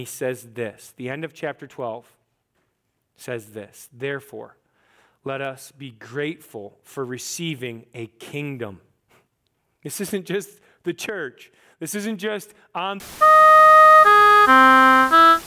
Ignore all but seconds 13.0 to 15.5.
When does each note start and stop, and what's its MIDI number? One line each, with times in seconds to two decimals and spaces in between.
13.22 14.01 75
14.05 14.45 68
14.47 15.04 60
15.12 15.33 64